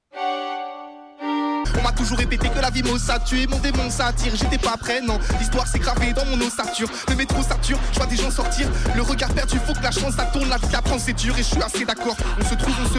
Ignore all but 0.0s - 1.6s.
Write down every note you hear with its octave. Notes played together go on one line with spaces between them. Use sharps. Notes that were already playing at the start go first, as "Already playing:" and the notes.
D4 G4 C#5 F#5
D4 G4 A#4